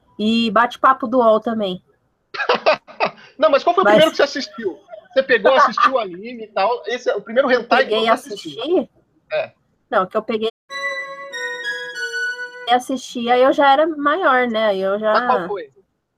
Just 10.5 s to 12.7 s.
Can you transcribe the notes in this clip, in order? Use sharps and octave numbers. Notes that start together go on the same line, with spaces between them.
C#5 B6
C#5
B4 A#6
B4 G#6
A#4 F#6
B4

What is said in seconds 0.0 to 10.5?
E bate-papo do UOL também. Não, mas qual foi o mas... primeiro que você assistiu? Você pegou, assistiu o anime e tal? Esse é o primeiro hentai que você assistiu? É. Não, que eu peguei